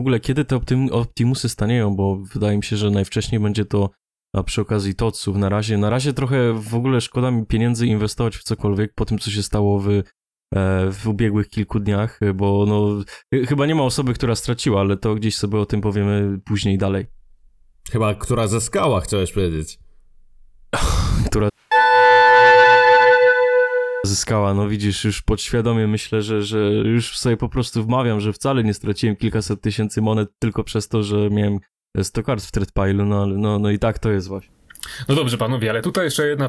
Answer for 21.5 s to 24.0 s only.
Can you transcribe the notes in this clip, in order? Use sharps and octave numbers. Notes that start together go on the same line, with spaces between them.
B4 A5